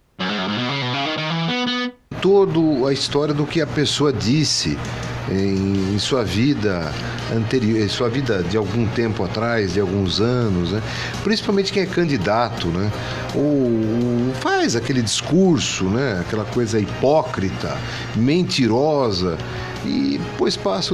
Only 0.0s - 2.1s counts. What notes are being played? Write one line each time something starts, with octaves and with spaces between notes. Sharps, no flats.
F#2
G#2
F#2
G#2
B2
C#3
B2
C#3
D#3
D#3
E3
B3
B3